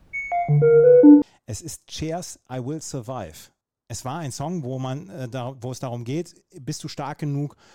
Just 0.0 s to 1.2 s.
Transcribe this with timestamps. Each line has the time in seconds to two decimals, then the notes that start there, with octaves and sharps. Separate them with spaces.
0.13 C#7
0.32 F5
0.49 D3
0.62 A#4
0.84 B4
1.03 D4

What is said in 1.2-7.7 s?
es ist Cheers, I Will Survive. Es war ein Song, wo man, äh, wo es darum geht, bist du stark genug,